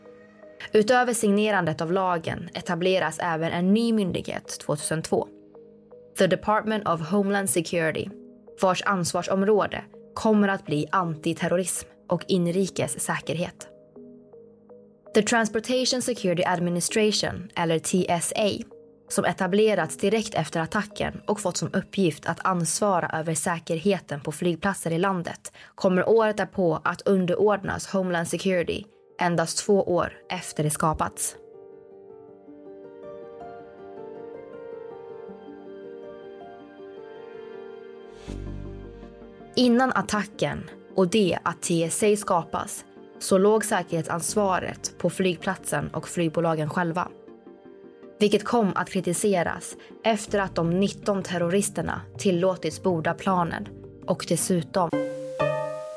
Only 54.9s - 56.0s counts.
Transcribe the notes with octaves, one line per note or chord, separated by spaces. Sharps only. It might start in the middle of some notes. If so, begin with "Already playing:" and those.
D3 C5
D3 D5 D#5 A5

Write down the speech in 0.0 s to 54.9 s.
Utöver signerandet av lagen etableras även en ny myndighet 2002. The Department of Homeland Security, vars ansvarsområde kommer att bli antiterrorism och inrikes säkerhet. The Transportation Security Administration, eller TSA, som etablerats direkt efter attacken och fått som uppgift att ansvara över säkerheten på flygplatser i landet, kommer året därpå att underordnas Homeland Security endast två år efter det skapats. Innan attacken och det att TSA skapas så låg säkerhetsansvaret på flygplatsen och flygbolagen själva. Vilket kom att kritiseras efter att de 19 terroristerna tillåtits borda planen och dessutom